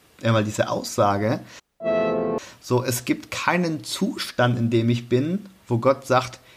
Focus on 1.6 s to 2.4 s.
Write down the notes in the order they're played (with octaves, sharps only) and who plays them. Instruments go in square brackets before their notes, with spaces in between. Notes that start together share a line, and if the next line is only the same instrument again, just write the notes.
[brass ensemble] E2 C3 F3 A3 E5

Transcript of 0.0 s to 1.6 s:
einmal diese Aussage,